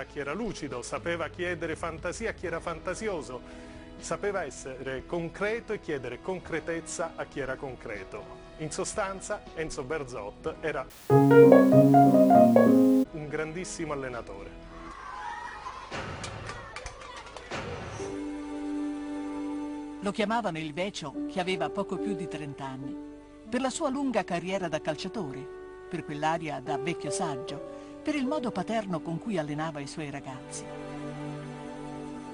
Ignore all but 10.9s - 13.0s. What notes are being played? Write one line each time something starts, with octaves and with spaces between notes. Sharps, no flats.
C#3 G#4
A#4
G3 C4
C#5
C#3 D#5
F5
G3 C4
D#5
F5
A#2 D#5
C#5
G#3 C4